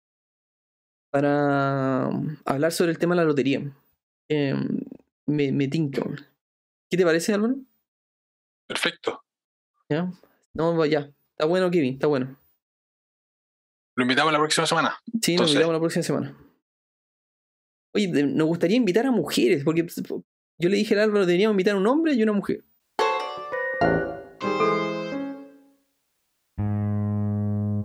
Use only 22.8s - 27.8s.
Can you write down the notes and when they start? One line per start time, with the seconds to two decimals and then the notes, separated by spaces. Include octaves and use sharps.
22.99 F#4 A4 C5 C#5 C6
23.20 D5
23.52 B4 C5 A#6
23.81 A1 E2 A2 G4 C#5 F5 F#6
24.42 D#3 G3 G#4 C5
24.60 E3 G#3 A4
25.12 C#4
26.59 G#2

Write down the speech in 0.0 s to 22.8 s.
para um, hablar sobre el tema de la lotería. Em, me, me tinca. ¿Qué te parece, Álvaro? Perfecto. ¿Ya? No, ya. Está bueno, Kevin, está bueno. ¿Lo invitamos la próxima semana? Sí, nos invitamos la próxima semana. Oye, nos gustaría invitar a mujeres, porque yo le dije al Álvaro, teníamos invitar a un hombre y una mujer.